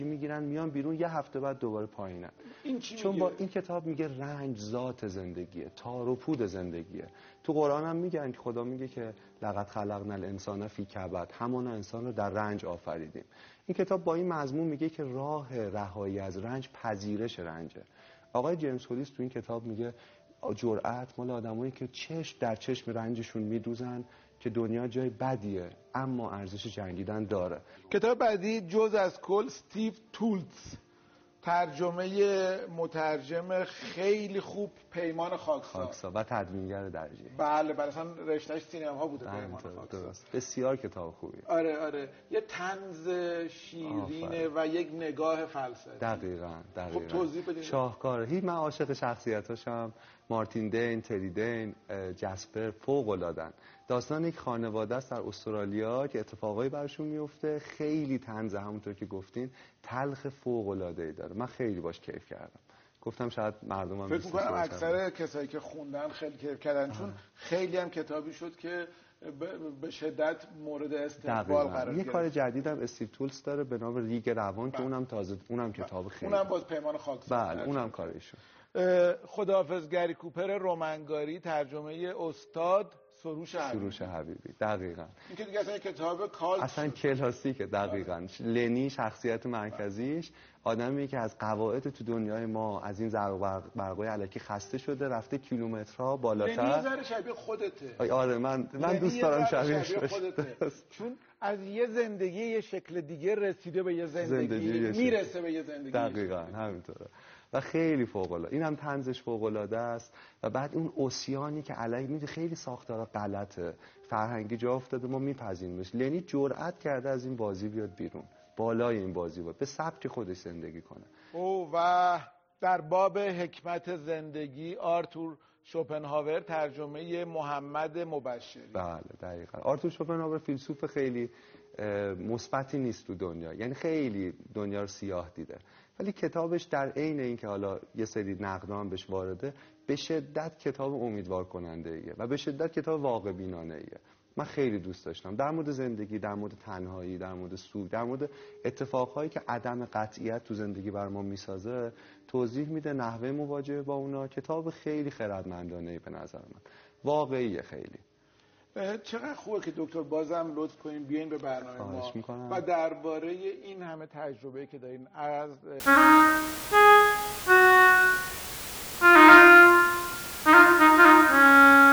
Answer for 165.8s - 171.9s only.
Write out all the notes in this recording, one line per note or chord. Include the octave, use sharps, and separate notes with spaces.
C#4
D#4
G#4
F#4
F4
D#4
F4
D#4
F4
D#4
F4
D#4
C#4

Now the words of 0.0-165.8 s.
می‌گیرن میان بیرون یه هفته بعد دوباره پایینن. این چی چون میگه؟ با این کتاب میگه رنج ذات زندگیه تار و پود زندگیه. تو قرآن هم میگن که خدا میگه که لقد خلقنا الانسان فی کبد همان انسان رو در رنج آفریدیم. این کتاب با این مضمون میگه که راه رهایی از رنج پذیرش رنجه. آقای جیمز هولیس تو این کتاب میگه جرأت مال آدمایی که چشم در چشم رنجشون میدوزن که دنیا جای بدیه اما ارزش جنگیدن داره. کتاب بعدی جز از کل ستیو تولتز. ترجمه مترجم خیلی خوب پیمان خاکسار. خاکسا و تدوینگر درجه بله بله اصلا رشتهش سینما بوده پیمان همینطور، خاکسار. درست. بسیار کتاب خوبی. آره آره. یه تنز شیرینه. و یک نگاه فلسفی. دقیقا دقیقا. خب توضیح بدید. شاهکاره هیچ من عاشق شخصیتاشم. مارتین دین تری دین جسپر فوق العادن داستان یک خانواده است در استرالیا که اتفاقایی برشون میفته خیلی تنزه همونطور که گفتین تلخ فوق العاده ای داره. من خیلی باش کیف کردم. گفتم شاید مردم هم فکر می‌کنم. اکثر کسایی که خوندن خیلی کیف کردن چون خیلی هم کتابی شد که به شدت مورد استقبال قرار یه گرفت. کار جدیدم استیو تولز داره به نام ریگ روان که اونم تازه اونم کتاب خیلی اونم باز پیمان خاکسار بله اونم کارشون خداحافظ گری کوپر رومنگاری ترجمه استاد سروش حبیبی. سروش حبیبی دقیقا. این که دیگه اصلا کتاب کال اصلا کلاسیکه دقیقا. لنی شخصیت مرکزیش آدمی که از قواعد تو دنیای ما از این زرق برقای علکی خسته شده رفته کیلومترها لنی بالاتر ذره شبیه خودته. آره من من لنی دوست دارم شبیه شبیه خودته. چون از یه زندگی یه شکل دیگه رسیده به یه زندگی, زندگی. می‌رسه به یه زندگی. دقیقا همینطوره. و خیلی فوق العاده این هم طنزش فوق العاده است. و بعد اون اوسیانی که علیه میده خیلی ساختارا غلطه. فرهنگی جا افتاده ما میپذیریمش لنی جرأت کرده از این بازی بیاد بیرون. بالای این بازی بود به سبک خودش زندگی کنه. او و در باب حکمت زندگی آرتور شوپنهاور ترجمه محمد مبشری. بله دقیقا. آرتور شوپنهاور فیلسوف خیلی مثبتی نیست تو دنیا. یعنی خیلی دنیا رو سیاه دیده. ولی کتابش در عین اینکه حالا یه سری نقدها هم بهش وارده به شدت کتاب امیدوار کننده ایه و به شدت کتاب واقع بینانه ایه من خیلی دوست داشتم. در مورد زندگی در مورد تنهایی در مورد سوگ در مورد اتفاقهایی که عدم قطعیت تو زندگی بر ما می‌سازه توضیح میده نحوه مواجهه با اونا. کتاب خیلی خردمندانه ای به نظر من. واقعیه خیلی. چقدر خوبه که دکتر بازم لطف کنین بیاین به برنامه ما. می‌کنم. و درباره این همه تجربه که دارین از